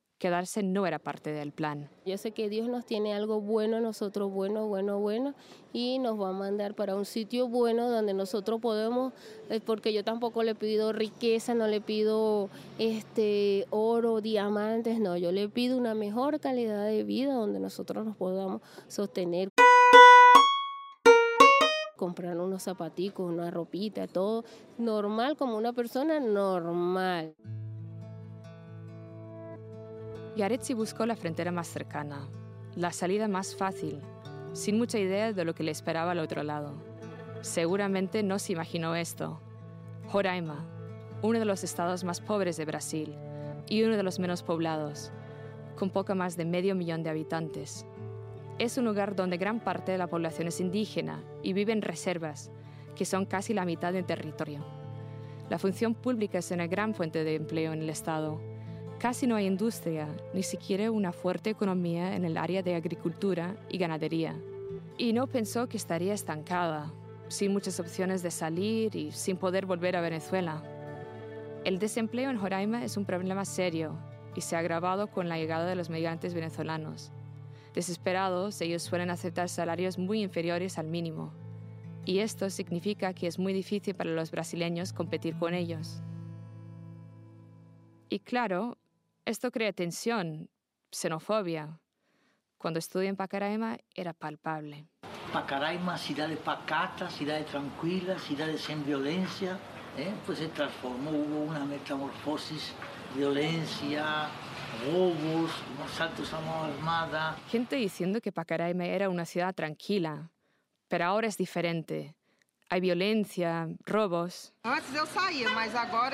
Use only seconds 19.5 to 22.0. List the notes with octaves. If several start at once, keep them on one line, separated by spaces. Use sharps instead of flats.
B4
B4
C#6
A#4
C#5
D#5